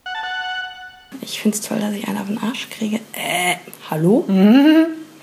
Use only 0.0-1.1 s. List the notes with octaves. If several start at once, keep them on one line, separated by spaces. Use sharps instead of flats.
F#5
A5
F#5